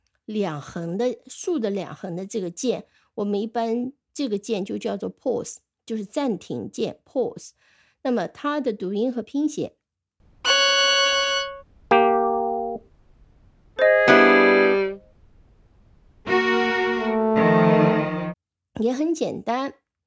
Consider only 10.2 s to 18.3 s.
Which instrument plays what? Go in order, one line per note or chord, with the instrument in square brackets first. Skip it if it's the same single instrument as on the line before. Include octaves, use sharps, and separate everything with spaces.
[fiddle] C#5 F#6
[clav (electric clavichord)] A#3 G4
[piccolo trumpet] G#4 [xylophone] C5 D#5
[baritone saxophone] G3 [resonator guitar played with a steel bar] B3 D4 E4
[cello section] A#3 F#4 A#4
[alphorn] A3
[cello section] D#3 F3